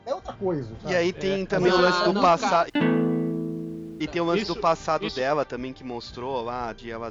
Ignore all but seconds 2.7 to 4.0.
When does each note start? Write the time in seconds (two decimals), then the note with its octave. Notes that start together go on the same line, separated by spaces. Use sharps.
2.75 D4
2.80 E2 E3 A3 B3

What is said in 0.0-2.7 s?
É outra coisa. E sabe? aí tem É. também o Ah, lance do não, passado.